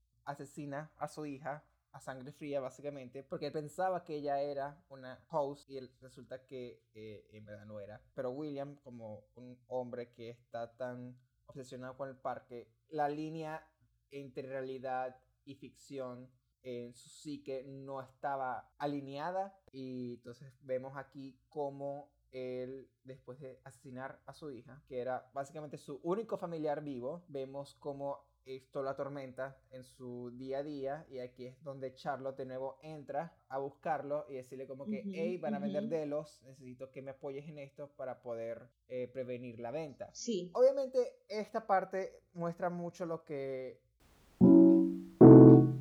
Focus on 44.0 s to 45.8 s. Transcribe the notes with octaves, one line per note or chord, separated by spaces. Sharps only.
F#3 C#4 E4
C3 E3 A3 D#4 F#4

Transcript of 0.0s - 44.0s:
asesina a su hija a sangre fría básicamente porque él pensaba que ella era una host y él, resulta que eh, en verdad no era. Pero William como un hombre que está tan obsesionado con el parque, la línea entre realidad y ficción en su psique no estaba alineada y entonces vemos aquí cómo él, después de asesinar a su hija, que era básicamente su único familiar vivo, vemos cómo esto lo atormenta en su día a día y aquí es donde Charlotte de nuevo entra a buscarlo y decirle como que, hey, van a vender delos, necesito que me apoyes en esto para poder eh, prevenir la venta. Sí. Obviamente esta parte muestra mucho lo que